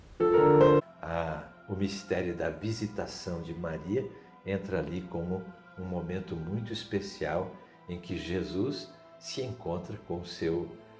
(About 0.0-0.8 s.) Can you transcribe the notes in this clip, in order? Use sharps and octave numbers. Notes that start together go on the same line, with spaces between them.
F3 A4
D3 A#4
C5